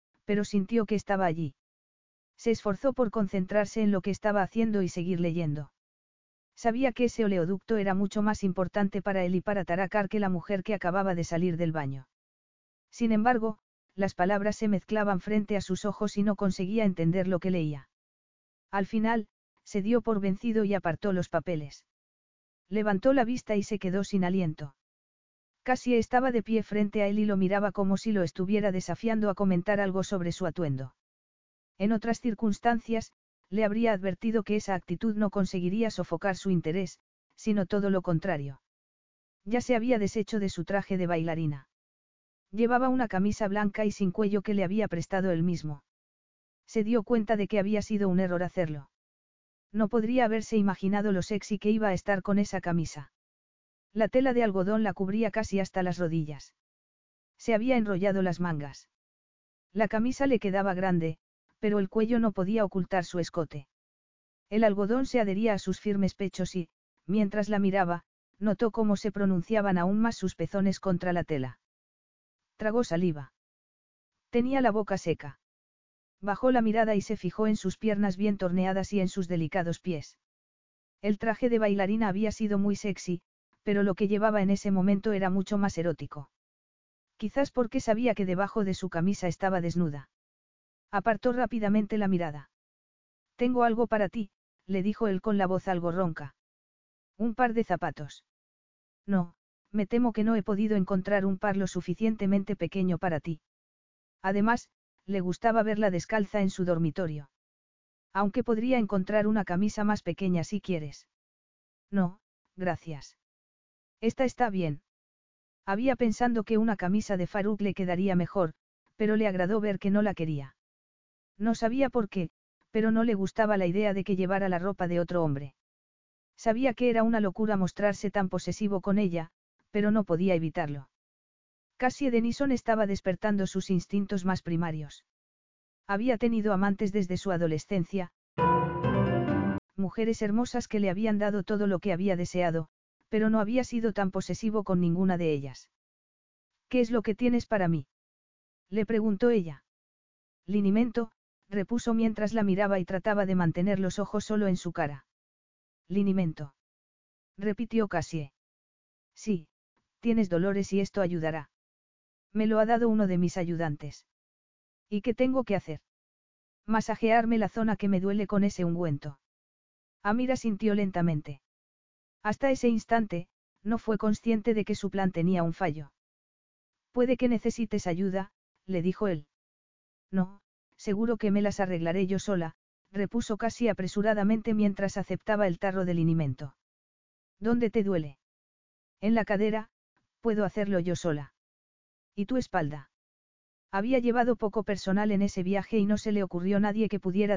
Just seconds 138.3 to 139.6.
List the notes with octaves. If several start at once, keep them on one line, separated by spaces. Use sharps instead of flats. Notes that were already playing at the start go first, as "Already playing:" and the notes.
D#2 D3 F3 B4
C2 B2 G3 C5
D5
F4
G2 D#3 G3 D4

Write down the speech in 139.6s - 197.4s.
mujeres hermosas que le habían dado todo lo que había deseado, pero no había sido tan posesivo con ninguna de ellas. ¿Qué es lo que tienes para mí? Le preguntó ella. Linimento, repuso mientras la miraba y trataba de mantener los ojos solo en su cara. Linimento. Repitió Cassie. Sí, tienes dolores y esto ayudará. Me lo ha dado uno de mis ayudantes. ¿Y qué tengo que hacer? Masajearme la zona que me duele con ese ungüento. Amira sintió lentamente. Hasta ese instante, no fue consciente de que su plan tenía un fallo. Puede que necesites ayuda, le dijo él. No, seguro que me las arreglaré yo sola, repuso casi apresuradamente mientras aceptaba el tarro del linimento. ¿Dónde te duele? En la cadera, puedo hacerlo yo sola. ¿Y tu espalda? Había llevado poco personal en ese viaje y no se le ocurrió nadie que pudiera